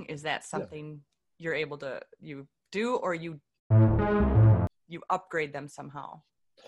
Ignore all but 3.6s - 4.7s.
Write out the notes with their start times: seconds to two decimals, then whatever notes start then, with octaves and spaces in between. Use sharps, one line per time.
3.70 A2
3.88 D1
3.99 G#3
4.20 C2
4.35 A2
4.52 F2